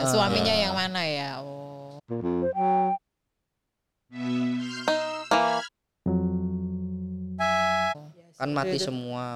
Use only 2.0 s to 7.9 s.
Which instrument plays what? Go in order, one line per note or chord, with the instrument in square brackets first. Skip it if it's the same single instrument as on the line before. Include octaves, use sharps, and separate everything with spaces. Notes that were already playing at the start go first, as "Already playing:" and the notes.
[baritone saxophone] A#2
F2
[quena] C5
[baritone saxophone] F#3 [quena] G5
[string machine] B2 B3 E5
C6 F6 G6
[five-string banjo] D#4 [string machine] E6
[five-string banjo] E3 A#3 [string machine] B5 F6 G#6
[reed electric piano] F2 F#3
[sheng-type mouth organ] E5 G#5